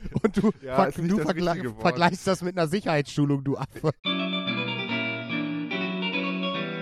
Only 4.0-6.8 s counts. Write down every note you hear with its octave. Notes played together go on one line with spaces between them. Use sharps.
F#3 C#4 E4 D5
E5
D5
B2 G3 A#3 E4 D5
B4
A#4
G4
A#2 A#3 C#4 E4 A#4
E3 A#3 D4
F#3 C#4 E4 G4
F#4
A#4
F#3 C#4 E4 B4
C#5
C#5
E3 G3 B3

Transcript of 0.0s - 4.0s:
Und du, Ja, ver du das vergle richtige Wort. vergleichst das mit einer Sicherheitsschulung, du Affe.